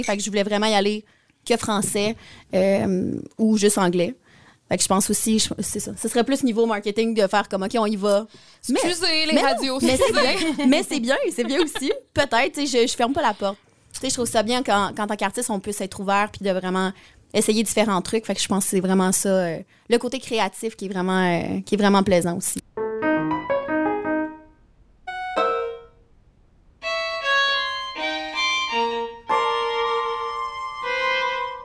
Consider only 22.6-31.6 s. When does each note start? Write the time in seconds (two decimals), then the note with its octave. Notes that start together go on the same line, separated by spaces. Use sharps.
22.77 A3
23.02 D#4
23.17 D#3
23.31 B5
23.50 C#5
23.68 D#4
23.85 G#4
24.05 D#4
25.08 F#5
25.36 A#4 C5 E5 F#5
26.82 E5 C#6
27.22 C#5
27.53 C6
27.96 D#4 G5
28.35 C6 D6
28.70 A#3 A#5
29.29 A#4 D5 A5 C6
29.84 C6
30.83 B4 C5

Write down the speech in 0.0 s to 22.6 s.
Fait que je voulais vraiment y aller que français ou juste anglais. Fait que je pense aussi, je- c'est ça. Ce serait plus niveau marketing de faire comme, OK, on y va. Mais- Excusez les mais non, radios. mais c'est bien. mais c'est bien, c'est bien aussi. Peut-être, tu sais, je, je ferme pas la porte. Tu sais, je trouve ça bien quand, quand tant qu'artiste, on peut s'être ouvert puis de vraiment essayer différents trucs. Fait que je pense que c'est vraiment ça, euh, le côté créatif qui est vraiment, euh, qui est vraiment plaisant aussi.